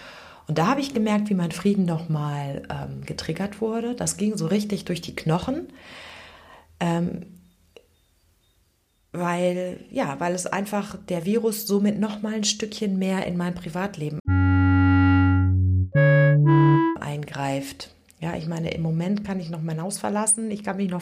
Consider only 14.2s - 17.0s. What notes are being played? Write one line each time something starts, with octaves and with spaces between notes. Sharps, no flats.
F#2 C#4
D3 C#5
E4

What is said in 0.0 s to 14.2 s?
Und da habe ich gemerkt, wie mein Frieden nochmal ähm, getriggert wurde. Das ging so richtig durch die Knochen. Ähm, weil, ja, weil es einfach der Virus somit nochmal ein Stückchen mehr in mein Privatleben